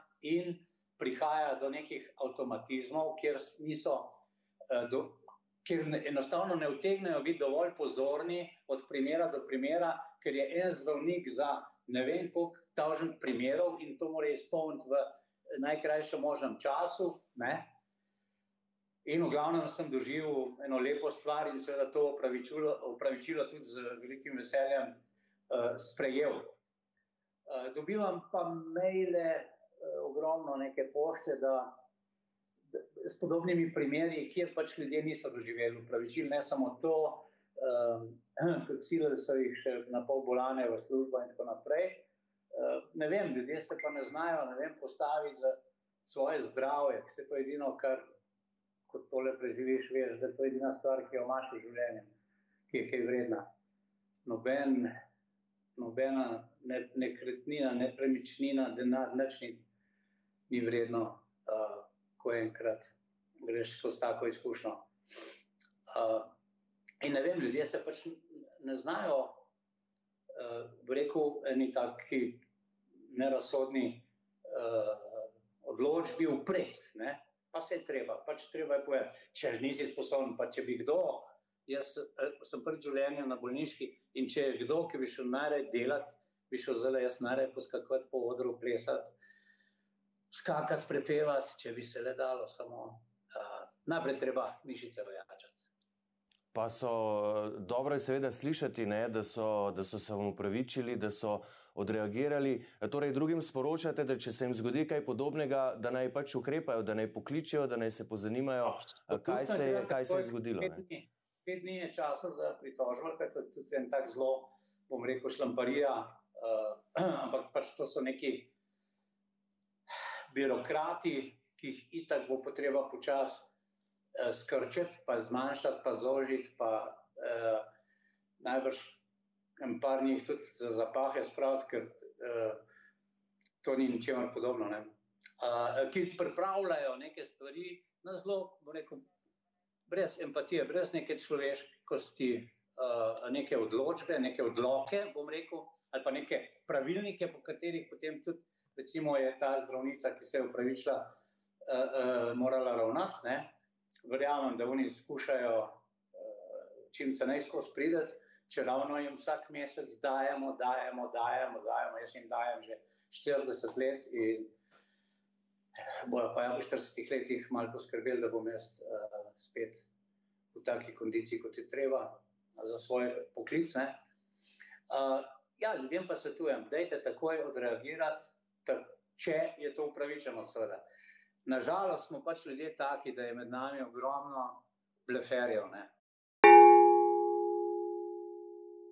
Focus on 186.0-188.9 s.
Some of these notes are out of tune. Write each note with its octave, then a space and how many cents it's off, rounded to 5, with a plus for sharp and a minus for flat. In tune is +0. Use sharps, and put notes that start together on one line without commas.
F4 +0 G#4 +0 G#5 -10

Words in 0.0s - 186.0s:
in prihaja do nekih avtomatizmov, kjer niso. Uh, do, Ker enostavno ne utegnejo biti dovolj pozorni od primera do primera, ker je en zdravnik za ne vem, koliko tažen primerov in to mora izpolniti v najkrajšem možnem času. Ne? In v glavnem sem doživel eno lepo stvar in seveda to opravičilo tudi z velikim veseljem uh, sprejel. Uh, dobivam pa maile, uh, ogromno neke pošte, da s podobnimi primeri, kjer pač ljudje niso doživeli upravičil, ne samo to, um, cilj so jih še na pol bolane v službo in tako naprej. Uh, ne vem, ljudje se pa ne znajo ne vem, postaviti za svoje zdravje, ki se to edino, kar kot tole preživiš, veš, da to je edina stvar, ki jo imaš v življenju, ki je kaj vredna. Noben, nobena ne, nekretnina, nepremičnina, denar, nič ni, ni vredno. Uh, ko enkrat greš skozi tako izkušnjo. Uh, in ne vem, ljudje se pač ne znajo, uh, rekel, eni taki nerazsodni uh, odločbi upred, ne? Pa se je treba, pač treba je povedati, če nisi sposoben, pa če bi kdo. Jaz sem prvi življenje na bolniški in če je kdo, ki bi šel najraje delati, bi šel zelo jaz najraje poskakovati po odru, plesati skakati, prepevati, če bi se le dalo, samo uh, najprej treba mišice ojačati. Pa so dobro, seveda, slišati, ne, da, so, da so se vam upravičili, da so odreagirali. Torej, drugim sporočate, da če se jim zgodi kaj podobnega, da naj pač ukrepajo, da naj pokličijo, da naj se pozanimajo, no, kaj, se, kaj se je zgodilo. Pet dni, pet dni je časa za pritožbo, ker je tudi en tak zelo, bom rekel, šlamparija, uh, ampak pač to so neki birokrati, ki jih itak bo potreba počasi eh, skrčiti, pa zmanjšati, pa zožiti, pa eh, najbrž en par njih tudi za zapahe spraviti, ker eh, to ni ničemer podobno. Ne? Uh, ki pripravljajo neke stvari na zelo, rekel, brez empatije, brez neke človeškosti, uh, neke odločbe, neke odloke, bom rekel, ali pa neke pravilnike, po katerih potem tudi recimo je ta zdravnica, ki se je upravičila, uh, uh, morala ravnati. Ne? Verjamem, da oni skušajo uh, čim se najskozi prideti, če ravno jim vsak mesec dajemo, dajemo, dajemo, dajemo. Jaz jim dajem že 40 let in bojo pa ja v 40 letih malo poskrbeli, da bom jaz uh, spet v taki kondiciji, kot je treba za svoj poklic. Uh, ja, ljudem pa svetujem, dajte takoj odreagirati, če je to upravičeno, seveda. Nažalost smo pač ljudje taki, da je med nami ogromno bleferjev, ne?